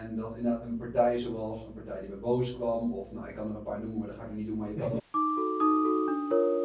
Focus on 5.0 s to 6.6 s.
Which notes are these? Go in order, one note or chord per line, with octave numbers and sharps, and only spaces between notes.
D#4 D6
F#4 A4
D#4 D#6
F#4 A4
D4
F4 A#4 C#5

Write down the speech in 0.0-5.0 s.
En dat inderdaad een partij zoals een partij die bij Boos kwam, of nou ik kan er een paar noemen, maar dat ga ik niet doen, maar je kan er